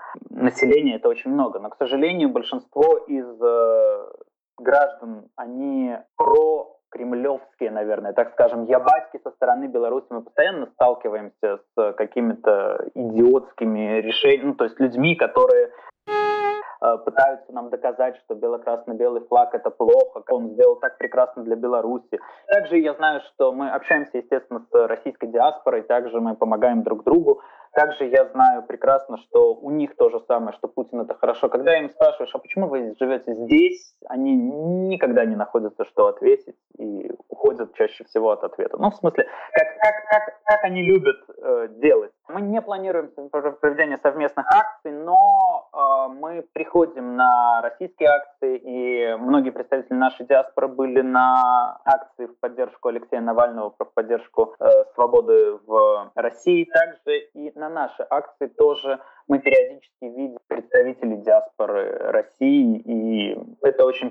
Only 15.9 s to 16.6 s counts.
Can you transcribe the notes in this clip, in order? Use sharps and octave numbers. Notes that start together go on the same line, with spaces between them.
G#4